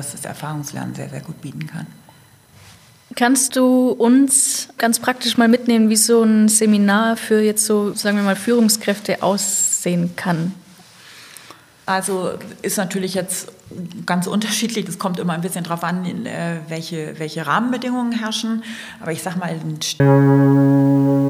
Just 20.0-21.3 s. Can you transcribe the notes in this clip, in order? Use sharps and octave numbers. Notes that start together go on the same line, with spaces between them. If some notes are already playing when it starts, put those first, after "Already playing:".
Already playing: C#3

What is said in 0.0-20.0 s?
was das Erfahrungslernen sehr, sehr gut bieten kann. Kannst du uns ganz praktisch mal mitnehmen, wie so ein Seminar für jetzt so, sagen wir mal, Führungskräfte aussehen kann? Also ist natürlich jetzt ganz unterschiedlich. Es kommt immer ein bisschen darauf an, äh, welche, welche Rahmenbedingungen herrschen. Aber ich sage mal,